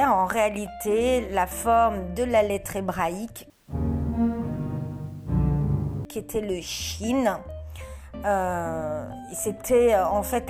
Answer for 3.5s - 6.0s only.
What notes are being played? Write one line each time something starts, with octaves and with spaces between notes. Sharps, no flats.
F#1 D#2 C#3
A#3
G1 B2 D#3
B1 F2 D3
C#2 G2 B2